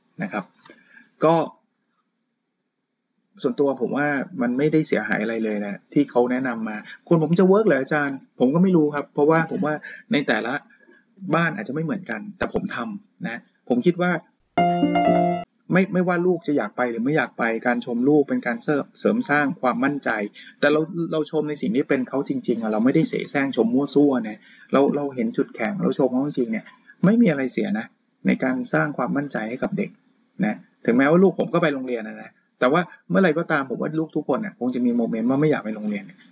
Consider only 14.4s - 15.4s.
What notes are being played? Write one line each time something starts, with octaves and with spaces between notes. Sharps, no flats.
F3 F5
D4
F5
F3 E5
F5